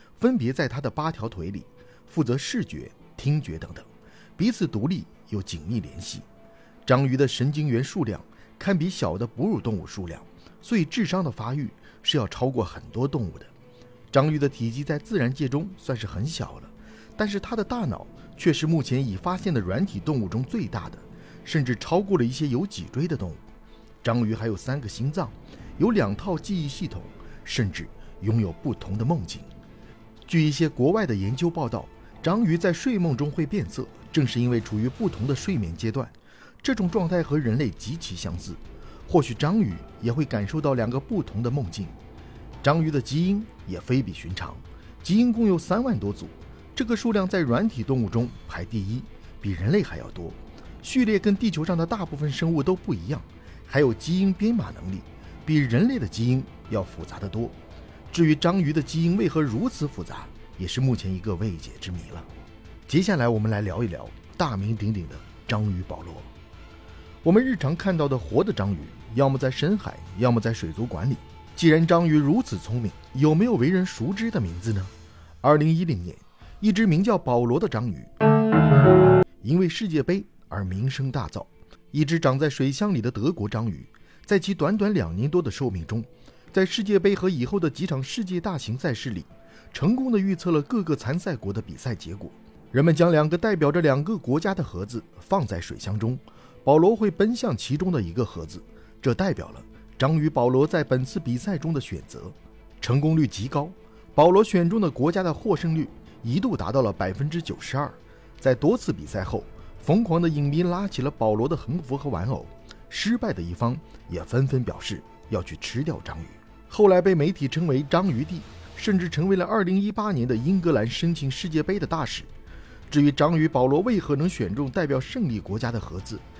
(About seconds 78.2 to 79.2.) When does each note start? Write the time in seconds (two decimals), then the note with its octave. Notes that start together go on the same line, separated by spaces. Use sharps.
78.21 D3 A3
78.52 D#2
78.68 C#3
78.84 A2 F#3
79.00 A#2